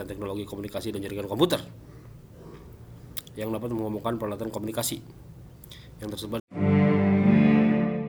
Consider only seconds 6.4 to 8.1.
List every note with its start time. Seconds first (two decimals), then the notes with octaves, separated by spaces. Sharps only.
6.53 G2 D3 F3
6.86 G3
7.20 D2 D3 F3